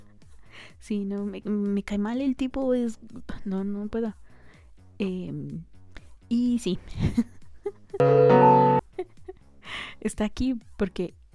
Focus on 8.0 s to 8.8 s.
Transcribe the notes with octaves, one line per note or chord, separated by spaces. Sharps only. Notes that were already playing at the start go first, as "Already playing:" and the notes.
Already playing: C#3 B4
A4
B4
F#3 B3
A5